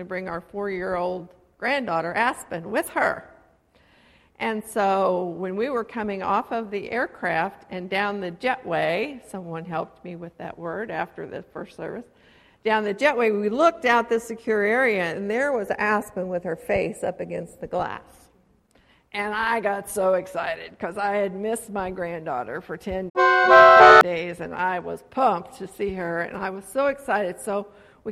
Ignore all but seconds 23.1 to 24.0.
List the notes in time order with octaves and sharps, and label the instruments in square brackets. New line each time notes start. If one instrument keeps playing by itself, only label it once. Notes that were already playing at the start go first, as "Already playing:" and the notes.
[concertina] F#4 C5 F#5
F#4 C5 E5 G5
F#4 A4 D#5 F#5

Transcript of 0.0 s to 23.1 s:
to bring our four year old granddaughter, Aspen, with her. And so when we were coming off of the aircraft and down the jetway, someone helped me with that word after the first service, down the jetway, we looked out the secure area and there was Aspen with her face up against the glass. And I got so excited because I had missed my granddaughter for 10